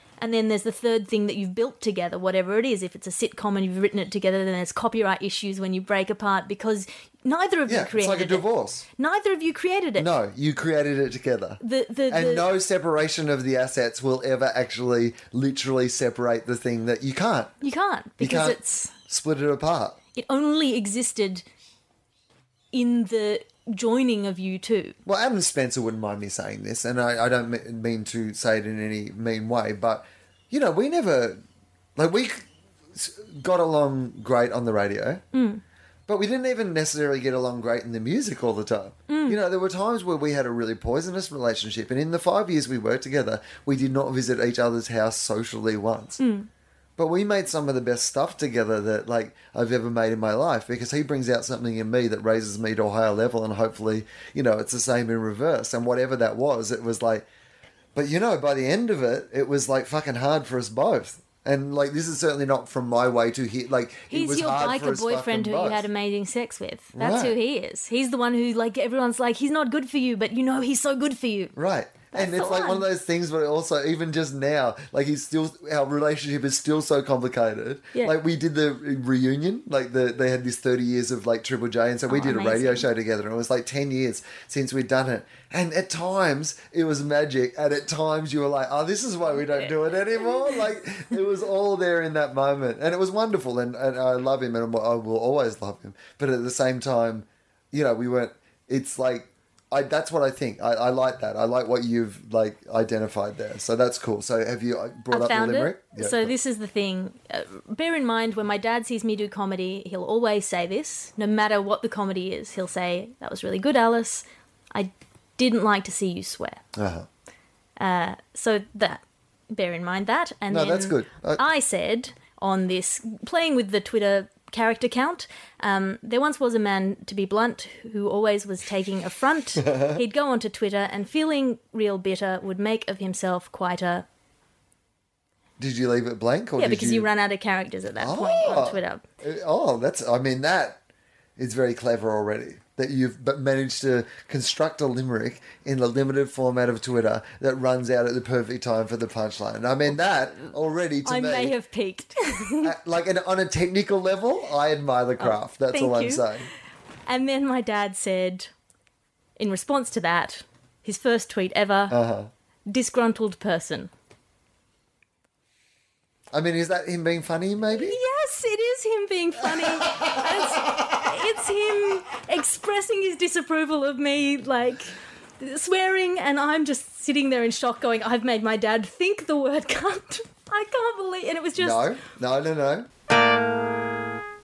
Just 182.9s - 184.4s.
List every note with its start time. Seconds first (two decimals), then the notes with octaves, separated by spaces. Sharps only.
183.10 A2 A#3 D5
183.50 G#4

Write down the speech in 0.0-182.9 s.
And then there's the third thing that you've built together, whatever it is. If it's a sitcom and you've written it together, then there's copyright issues when you break apart because neither of Yeah, you created it. it's like a it. divorce. Neither of you created it. No, you created it together. The the, and the no separation of the assets will ever actually literally separate the thing that you can't. you can't You because can't it's split it apart. it only existed in the joining of you two. Well, Adam Spencer wouldn't mind me saying this, and I, I don't mean to say it in any mean way, but you know, we never like we got along great on the radio, mm. but we didn't even necessarily get along great in the music all the time. Mm. You know, there were times where we had a really poisonous relationship, and in the five years we worked together, we did not visit each other's house socially once. Mm. But we made some of the best stuff together that like I've ever made in my life because he brings out something in me that raises me to a higher level and hopefully, you know, it's the same in reverse. And whatever that was, it was like but you know, by the end of it, it was like fucking hard for us both. And like this is certainly not from my way to hit like He's was your biker boyfriend who fucking you had amazing sex with. That's Right. who he is. He's the one who like everyone's like he's not good for you, but you know he's so good for you. Right. And it's like one of those things but also even just now like he's still our relationship is still so complicated. Yeah. like we did the reunion like the they had this 30 years of like triple j and so we Oh, did a radio show together and it was like 10 years since we'd done it. And at times it was magic and at times you were like oh this is why we don't do it anymore. Like it was all there in that moment and it was wonderful and, and i love him and i will always love him. But at the same time you know we weren't it's like I, that's what I think. I, I like that. I like what you've like identified there. So that's cool. So have you uh, brought I up the limerick? Yeah, so this is the thing. Uh, bear in mind when my dad sees me do comedy, he'll always say this. No matter what the comedy is, he'll say, "That was really good, Alice. I didn't like to see you swear." Uh-huh. Uh, so that bear in mind that. And No, then that's good. I said on this playing with the Twitter character count. Um, there once was a man, to be blunt, who always was taking affront. He'd go onto Twitter and, feeling real bitter, would make of himself quite a Did you leave it blank? Or yeah, because you ran out of characters at that point Oh. on Twitter. Uh, Oh, that's. I mean, that is very clever already. That you've but managed to construct a limerick in the limited format of Twitter that runs out at the perfect time for the punchline. I mean, that already to I me, may have peaked. uh, like an, on a technical level, I admire the craft. that's Oh, thank all I'm you. saying. and then my dad said, in response to that, his first tweet ever, Uh-huh. disgruntled person. I mean, is that him being funny? Maybe. Yes, it is him being funny. it's, him expressing his disapproval of me, like swearing, and I'm just sitting there in shock, going, "I've made my dad think the word cunt." I can't believe, and it was just, No, no, no, no.